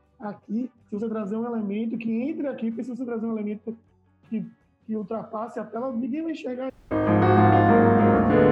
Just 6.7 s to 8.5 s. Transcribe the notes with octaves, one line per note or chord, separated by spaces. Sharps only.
G#1 D#4
G#2 F3
G#1 F#4
G#2 F3 F4
G#1 F4
G#2 F#3 A#3
G#1
G#2 F#3 A#3
D2
D3 G#3 B3